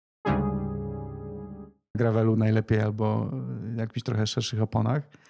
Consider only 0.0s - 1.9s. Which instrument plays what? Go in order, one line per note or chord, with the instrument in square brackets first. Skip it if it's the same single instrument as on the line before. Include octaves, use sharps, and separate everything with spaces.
[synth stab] D2 G#2 C#3 G3 G#4